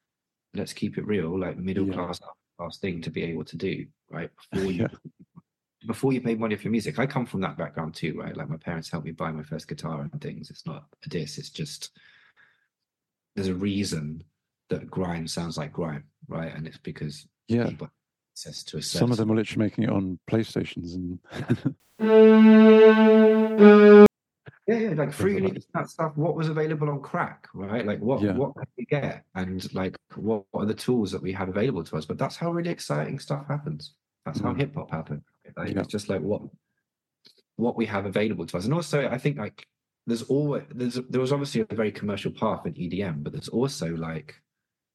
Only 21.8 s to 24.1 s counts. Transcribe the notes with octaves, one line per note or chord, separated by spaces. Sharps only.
A3
G#3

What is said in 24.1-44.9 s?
Yeah, yeah, like free like release that stuff. What was available on crack, right? Like what Yeah. what could we get, and like what, what are the tools that we have available to us? But that's how really exciting stuff happens. That's how Mm. hip hop happened. Like, Yeah. It's just like what what we have available to us, and also I think like there's always there's there was obviously a very commercial path in EDM, but there's also like